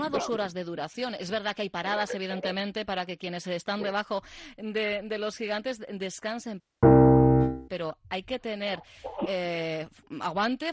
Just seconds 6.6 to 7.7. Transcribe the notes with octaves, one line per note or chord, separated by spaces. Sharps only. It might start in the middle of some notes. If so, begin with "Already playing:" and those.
C2